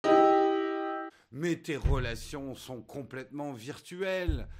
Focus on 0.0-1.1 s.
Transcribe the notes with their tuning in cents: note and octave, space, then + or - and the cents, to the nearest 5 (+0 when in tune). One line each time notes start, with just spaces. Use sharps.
E4 -10 G4 +0 D#5 +0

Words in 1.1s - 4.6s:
mais tes relations sont complètement virtuelles.